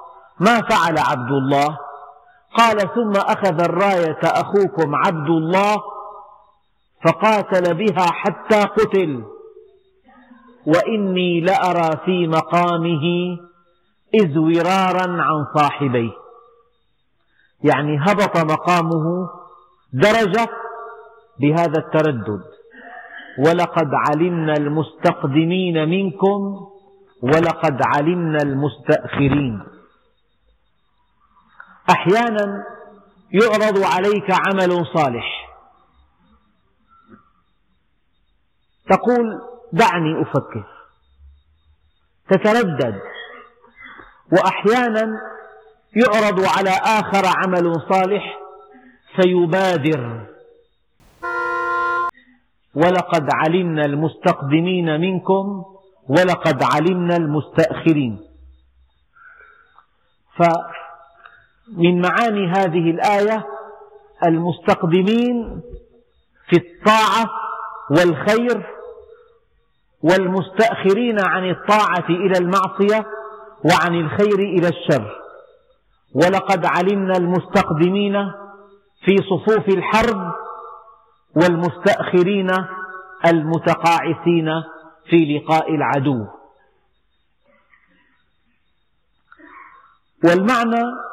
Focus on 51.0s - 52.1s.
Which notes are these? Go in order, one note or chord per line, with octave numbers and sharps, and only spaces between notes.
F4 A#4 B4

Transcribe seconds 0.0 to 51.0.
ما فعل عبد الله؟ قال ثم أخذ الراية أخوكم عبد الله فقاتل بها حتى قتل. وإني لأرى في مقامه إزورارا عن صاحبيه. يعني هبط مقامه درجة بهذا التردد. ولقد علمنا المستقدمين منكم ولقد علمنا المستأخرين. أحيانا يعرض عليك عمل صالح. تقول دعني أفكر. تتردد. وأحيانا يعرض على آخر عمل صالح فيبادر.